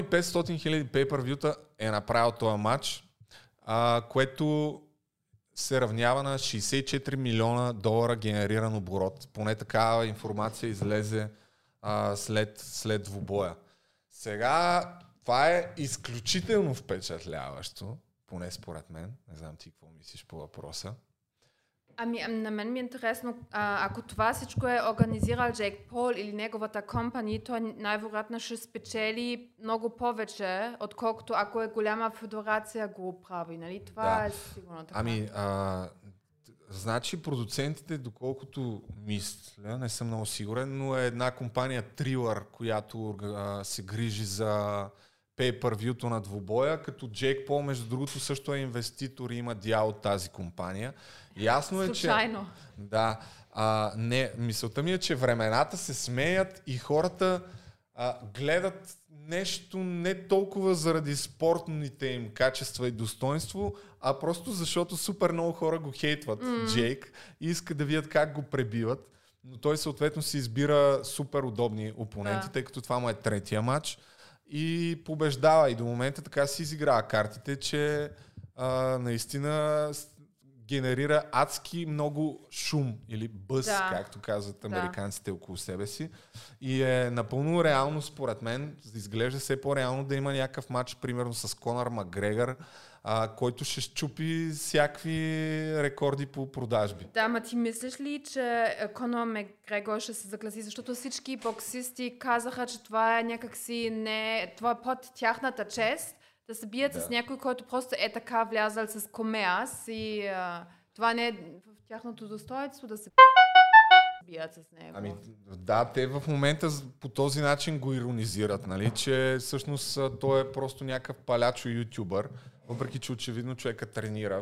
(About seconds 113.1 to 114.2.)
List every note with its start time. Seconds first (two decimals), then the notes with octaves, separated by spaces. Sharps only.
113.18 C5
113.37 F#5
113.55 F#5
113.73 A5
113.91 F#5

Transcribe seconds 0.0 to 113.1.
500 хиляди pay-per-view-та е направил този матч, а, което се равнява на 64 милиона долара генериран оборот. Поне такава информация излезе а, след, след двубоя. Сега това е изключително впечатляващо, поне според мен. Не знам ти какво мислиш по въпроса. Ами, ам, на мен ми е интересно, а, ако това всичко е организирал Джейк Пол или неговата компания, той най-вероятно ще спечели много повече, отколкото ако е голяма федерация го прави, нали? Това Да. е сигурно така. Ами, а, значи продуцентите, доколкото мисля, не съм много сигурен, но е една компания Thriller, която а, се грижи за pay-per-view-то на двубоя, като Джейк Пол, между другото, също е инвеститор и има дял от тази компания. Ясно е, че... Случайно. Да. А, не, мисълта ми е, че времената се смеят и хората а, гледат нещо не толкова заради спортните им качества и достоинство, а просто защото супер много хора го хейтват, mm. Джейк, и искат да видят как го пребиват. Но той съответно си избира супер удобни опоненти, Да. тъй като това му е третия матч. И побеждава. И до момента така си изиграва картите, че а, наистина генерира адски много шум или бъз, Да. както казват американците около себе си. И е напълно реално, според мен, изглежда все по-реално да има някакъв матч, примерно с Конър Макгрегор, а, който ще щупи всякакви рекорди по продажби. Да, ма ти мислиш ли, че Конор Макгрегор ще се загласи, защото всички боксисти казаха, че това е някакси не... Това е под тяхната чест, да се бият Да. с някой, който просто е така влязал с комеас и а, това не е тяхното достоинство да се